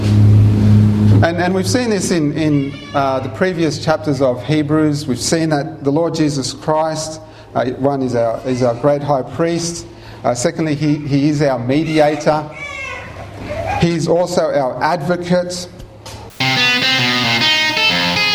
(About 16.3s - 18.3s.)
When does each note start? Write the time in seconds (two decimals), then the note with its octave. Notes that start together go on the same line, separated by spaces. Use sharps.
16.41 C3
16.57 B3
16.83 C4
16.98 B2
17.24 A#2
17.41 D#4
17.77 A4
17.89 F2
18.16 G#4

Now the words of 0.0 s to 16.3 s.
And, and we've seen this in, in uh, the previous chapters of Hebrews. We've seen that the Lord Jesus Christ, uh, one, is our, is our great high priest. Uh, secondly, he, he is our mediator. He's also our advocate.